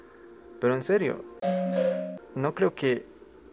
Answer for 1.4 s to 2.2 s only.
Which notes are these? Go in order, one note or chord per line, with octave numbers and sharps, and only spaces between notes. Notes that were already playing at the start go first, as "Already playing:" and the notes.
F#3 C#5 F5
C4
C#5
C5 D#5
C4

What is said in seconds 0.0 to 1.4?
Pero en serio,